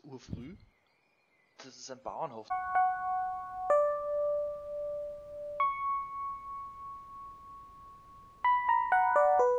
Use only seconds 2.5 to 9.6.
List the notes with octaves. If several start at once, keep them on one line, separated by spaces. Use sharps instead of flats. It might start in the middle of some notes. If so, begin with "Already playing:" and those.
Already playing: F#5 C#6
F#5
D5
C#6
B5
A#5
F#5
D5
B4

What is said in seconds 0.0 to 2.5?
urfrüh. Das ist ein Bauernhof,